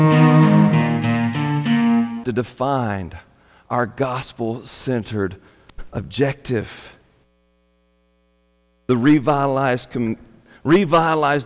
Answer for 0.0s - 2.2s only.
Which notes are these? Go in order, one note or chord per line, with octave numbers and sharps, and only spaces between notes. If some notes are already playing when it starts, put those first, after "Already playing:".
Already playing: D#3
B2
G#2
A#2
A#2
D3
A#2